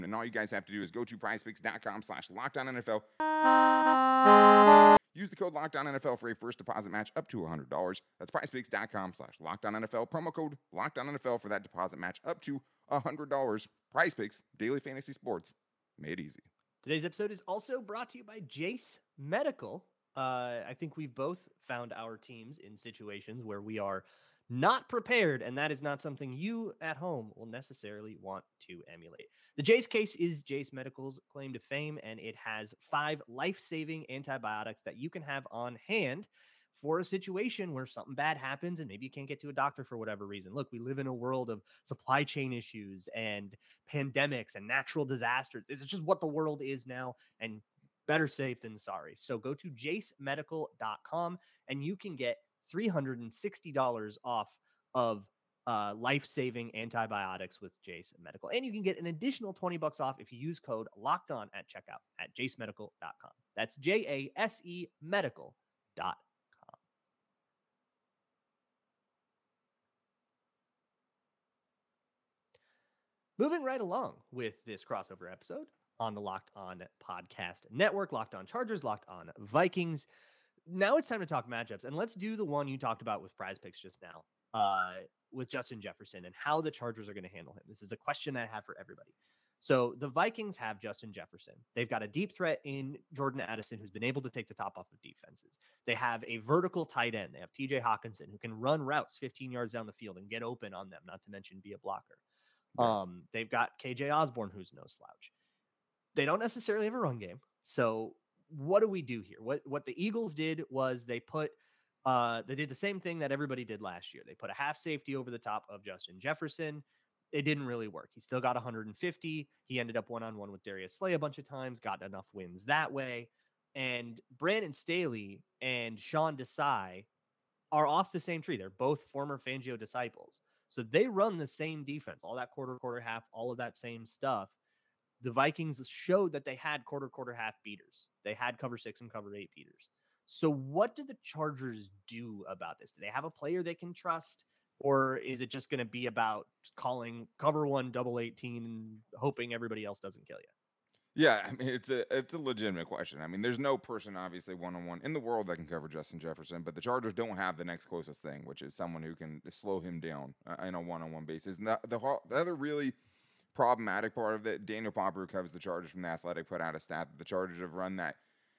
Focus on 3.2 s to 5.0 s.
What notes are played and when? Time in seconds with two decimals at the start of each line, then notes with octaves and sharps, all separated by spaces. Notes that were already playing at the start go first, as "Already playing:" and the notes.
Already playing: D#4
3.44 C4
3.85 C4
4.25 G#3
4.66 D4